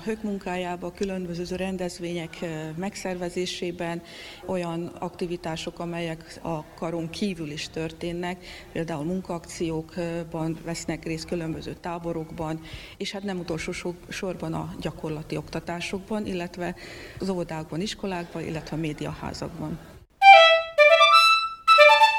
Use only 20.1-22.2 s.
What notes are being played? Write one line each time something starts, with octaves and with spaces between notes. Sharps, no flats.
G5
E5
D5
E5
D6
E6
E6
D5
A5
A5